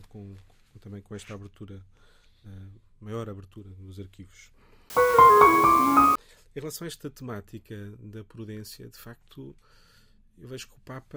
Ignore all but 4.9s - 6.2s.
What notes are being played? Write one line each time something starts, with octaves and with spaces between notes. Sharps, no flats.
B4 C#6
A#4 C6
G#4
C#6
E4
E4 D6
C4
C#4
D#6